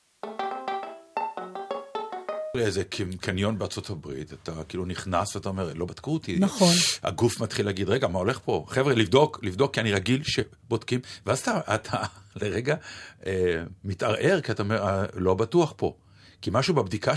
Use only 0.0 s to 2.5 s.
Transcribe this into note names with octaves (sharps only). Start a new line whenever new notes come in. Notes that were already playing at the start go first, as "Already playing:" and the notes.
A3
G4
C4
G4
E4
A5
F#3
G4
C#5
A4
F#4
D#5